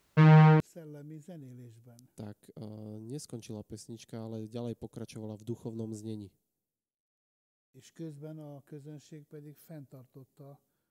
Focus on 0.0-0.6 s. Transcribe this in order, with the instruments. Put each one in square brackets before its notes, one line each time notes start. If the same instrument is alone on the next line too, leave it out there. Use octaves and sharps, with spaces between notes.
[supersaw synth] D#3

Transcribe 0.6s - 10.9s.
szellemi zenélésben. tak uh, neskončila pesnička, ale ďalej pokračovala v duchovnom znení. És közben a közönség pedig fenntartotta